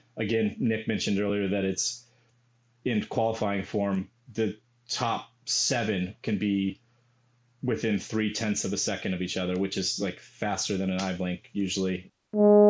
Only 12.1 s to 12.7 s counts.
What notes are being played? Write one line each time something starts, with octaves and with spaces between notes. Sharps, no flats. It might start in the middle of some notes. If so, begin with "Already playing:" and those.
G#3